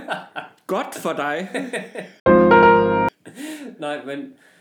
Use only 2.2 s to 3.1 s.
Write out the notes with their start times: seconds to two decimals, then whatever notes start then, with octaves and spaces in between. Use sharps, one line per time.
2.26 G#1 G#2 F3 C5
2.51 A#4
2.63 A#4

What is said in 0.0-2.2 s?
Godt for dig.